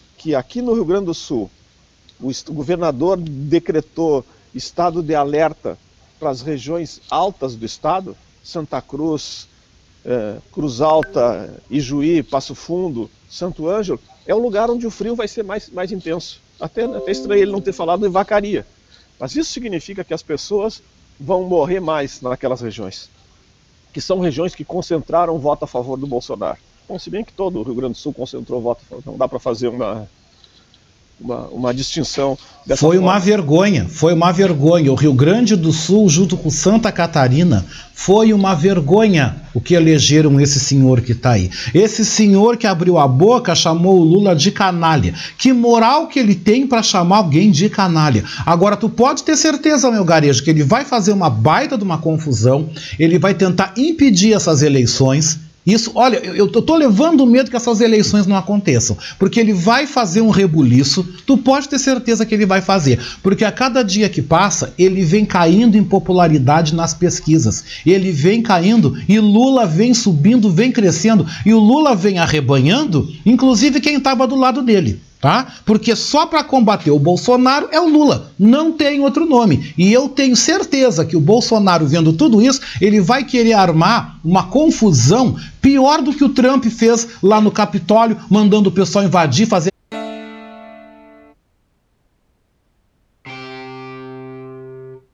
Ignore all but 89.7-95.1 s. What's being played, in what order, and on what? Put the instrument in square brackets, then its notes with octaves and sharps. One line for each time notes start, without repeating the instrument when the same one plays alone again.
[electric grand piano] A3 D4 E5 F5
[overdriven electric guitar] C3 G4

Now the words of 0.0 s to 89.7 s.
que aqui no Rio Grande do Sul o, governador decretou estado de alerta para as regiões altas do estado, Santa Cruz, é, Cruz Alta, Ijuí, Passo Fundo, Santo Ângelo, é o lugar onde o frio vai ser mais, mais intenso. Até, até estranho ele não ter falado em vacaria. Mas isso significa que as pessoas vão morrer mais naquelas regiões que são regiões que concentraram voto a favor do Bolsonaro. Bom, se bem que todo o Rio Grande do Sul concentrou voto não dá para fazer uma, uma, uma, distinção dessa Foi forma. uma vergonha, foi uma vergonha. O Rio Grande do Sul, junto com Santa Catarina, foi uma vergonha o que elegeram esse senhor que está aí. Esse senhor que abriu a boca chamou o Lula de canalha. Que moral que ele tem para chamar alguém de canalha? Agora, tu pode ter certeza, meu garejo, que ele vai fazer uma baita de uma confusão, ele vai tentar impedir essas eleições isso, olha, eu, tô levando medo que essas eleições não aconteçam, porque ele vai fazer um rebuliço, tu pode ter certeza que ele vai fazer, porque a cada dia que passa, ele vem caindo em popularidade nas pesquisas, ele vem caindo e Lula vem subindo, vem crescendo, e o Lula vem arrebanhando, inclusive quem estava do lado dele tá? Porque só para combater o Bolsonaro é o Lula, não tem outro nome. E eu tenho certeza que o Bolsonaro, vendo tudo isso, ele vai querer armar uma confusão pior do que o Trump fez lá no Capitólio, mandando o pessoal invadir, fazer